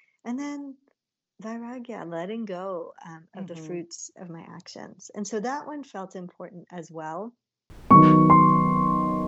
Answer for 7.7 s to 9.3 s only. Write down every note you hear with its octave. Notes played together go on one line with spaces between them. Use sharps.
D#3 F#3 B3 C#6
C6